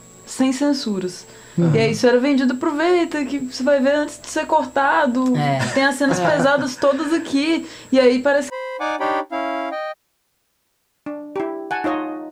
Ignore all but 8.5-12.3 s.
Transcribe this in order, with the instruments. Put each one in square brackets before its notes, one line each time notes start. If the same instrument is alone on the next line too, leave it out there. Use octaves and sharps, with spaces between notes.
[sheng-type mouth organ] C5 B5
D#4 D5 F#5 G#5 D6
D4 D#4 G4 C#5 G5 B5
C#4 E4 F5
D#5 G5
[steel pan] D4
E4 G4
F#5 G#5 A5
D#4 F4 C#5 D#5